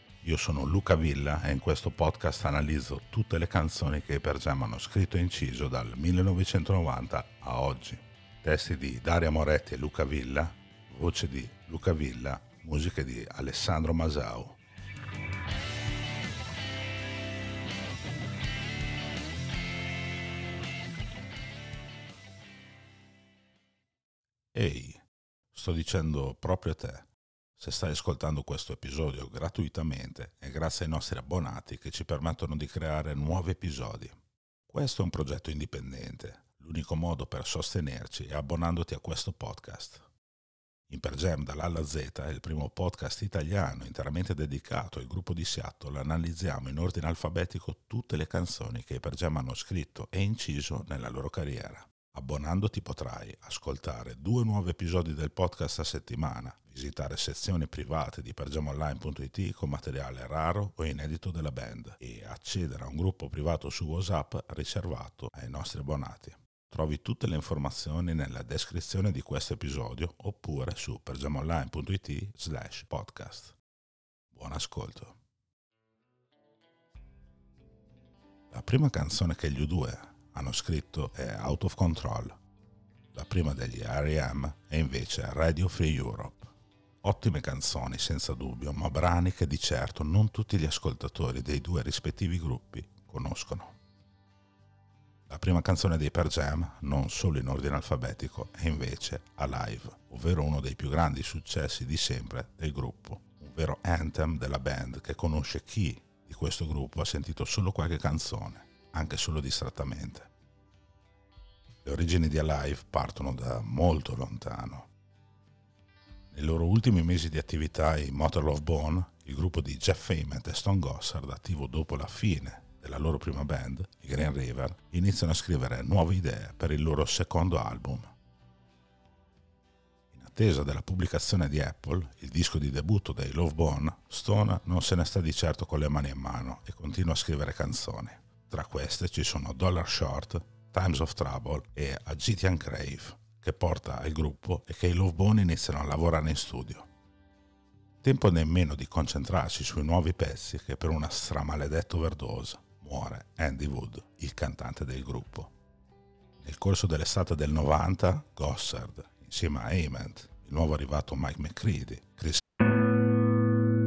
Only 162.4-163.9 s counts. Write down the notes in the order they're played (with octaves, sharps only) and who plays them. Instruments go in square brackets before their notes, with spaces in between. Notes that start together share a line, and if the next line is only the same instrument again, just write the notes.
[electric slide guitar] A2 B3